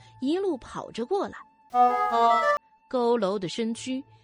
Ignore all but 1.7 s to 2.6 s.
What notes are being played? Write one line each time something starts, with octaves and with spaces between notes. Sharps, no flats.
B3
G#4
A#3
E5
D5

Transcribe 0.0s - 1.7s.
一路跑着过来，